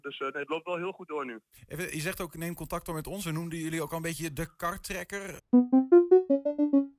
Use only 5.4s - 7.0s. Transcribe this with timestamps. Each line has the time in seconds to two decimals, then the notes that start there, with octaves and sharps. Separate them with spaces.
5.53 B3
5.72 C4
5.92 F4
6.11 F#4
6.30 C#4
6.45 D4
6.58 D4
6.73 C#4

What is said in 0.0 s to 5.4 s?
Dus eh, nee, het loopt wel heel goed door nu. Even, je zegt ook, neem contact op met ons. We noemden jullie ook al een beetje de karttrekker.